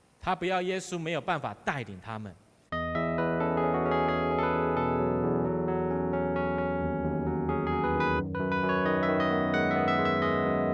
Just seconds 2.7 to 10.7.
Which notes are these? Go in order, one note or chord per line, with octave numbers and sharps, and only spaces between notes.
E2 D#5
E2 E5
E2 B4
C#4 A4
G#4
C#4
F#4
C#4
G#4
C#4 G#4
C#4
A4
B4
E2
B2 A4
F#3
E2
F#3
F#3
C#4
C#4
C#4
C#4
D#2
D#2
F#3
C#4 G#4
G#4
F#3
B4
D#3 B4
F#2
B4
F#2
B4
F#2
C#5
D#3 D#5
E5
D#3
D#5
B3
G#3 F#5
E5
B3
E5
G#3
E5
G#3 D#5
F#2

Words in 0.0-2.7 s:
他不要耶稣没有办法带领他们，